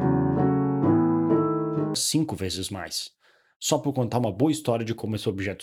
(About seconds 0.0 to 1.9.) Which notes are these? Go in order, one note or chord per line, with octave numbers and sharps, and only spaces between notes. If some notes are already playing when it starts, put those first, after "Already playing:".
Already playing: E2 C#3 F#3
C#3 F#3 A3 C#4 F#4
A2 E3 B3 E4
D#3 A3 E4 A4
D#3 G#3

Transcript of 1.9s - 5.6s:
cinco vezes mais. Só por contar uma boa história de como esse objeto